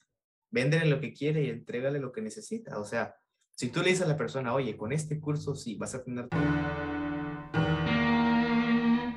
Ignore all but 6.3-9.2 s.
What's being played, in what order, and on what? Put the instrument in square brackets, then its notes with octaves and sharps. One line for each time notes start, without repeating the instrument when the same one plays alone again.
[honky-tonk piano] E2 D3
E2 D#3
[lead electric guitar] A#3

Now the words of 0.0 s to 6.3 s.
véndele lo que quiere y entrégale lo que necesita. O sea, si tú le dices a la persona, oye, con este curso sí, vas a tener